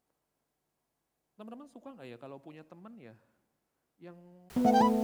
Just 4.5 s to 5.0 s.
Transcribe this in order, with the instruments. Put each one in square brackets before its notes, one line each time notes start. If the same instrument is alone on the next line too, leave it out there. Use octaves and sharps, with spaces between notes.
[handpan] B3
[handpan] A3 [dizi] F#5
[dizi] G5
[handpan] A3 [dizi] B5